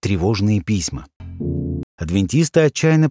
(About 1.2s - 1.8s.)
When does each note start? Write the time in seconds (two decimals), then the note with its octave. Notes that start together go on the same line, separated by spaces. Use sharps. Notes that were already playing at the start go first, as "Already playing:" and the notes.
Already playing: F1
1.40 E2 C#3 F3 A3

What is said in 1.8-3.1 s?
Адвентисты отчаянно